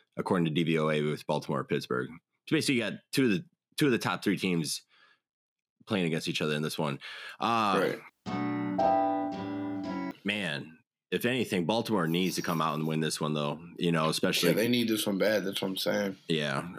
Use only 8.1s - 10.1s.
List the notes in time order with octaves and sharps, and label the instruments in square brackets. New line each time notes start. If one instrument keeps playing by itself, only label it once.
[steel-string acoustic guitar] B2 F#3 A3 D4
[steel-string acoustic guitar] E3 B3 D4 [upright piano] E5 G5
[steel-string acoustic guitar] A2 E3 G3 D4
C#3 F#3 C#4 E4